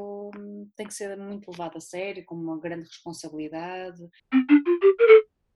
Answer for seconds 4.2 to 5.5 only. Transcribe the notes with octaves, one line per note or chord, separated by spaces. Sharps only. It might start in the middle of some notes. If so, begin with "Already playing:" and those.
C4
D4
F4
G4
A#4
A4